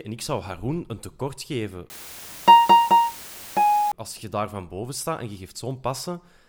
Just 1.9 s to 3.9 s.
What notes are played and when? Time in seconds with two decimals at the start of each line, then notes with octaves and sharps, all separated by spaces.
2.48 A#5
2.69 A#5
2.91 A#5
3.57 G#5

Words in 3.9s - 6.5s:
Als je daar van boven staat en je geeft zo'n passen